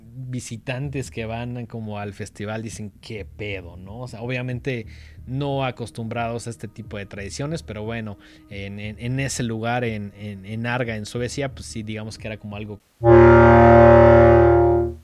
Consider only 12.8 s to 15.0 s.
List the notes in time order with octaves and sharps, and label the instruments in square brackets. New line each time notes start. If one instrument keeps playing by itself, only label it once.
[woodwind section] D#2 A#2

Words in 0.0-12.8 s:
visitantes que van como al festival dicen qué pedo, ¿no? O sea, obviamente no acostumbrados a este tipo de tradiciones, pero bueno, en, ese lugar, en, en, Arga, en Suecia, pues sí, digamos que era como algo